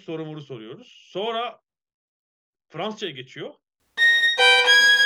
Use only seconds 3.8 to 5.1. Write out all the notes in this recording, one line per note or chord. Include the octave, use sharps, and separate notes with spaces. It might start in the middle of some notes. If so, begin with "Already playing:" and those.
A#6
B4 G5
G#6